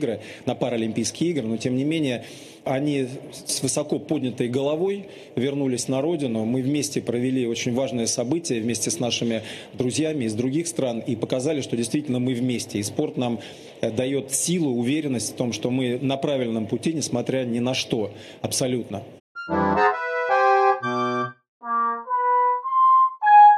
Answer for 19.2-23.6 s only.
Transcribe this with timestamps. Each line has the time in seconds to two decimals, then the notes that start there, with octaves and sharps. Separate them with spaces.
19.36 F6
19.50 F2 E3 F3 G3 D4 E4
19.76 G#4 C5 F#5 A5 A#5 E6
19.93 B4 E5
20.30 G4 C5 G5 G#5
20.83 B2 D6 G6
21.64 A#3
22.07 B4
22.65 C6
23.22 G#5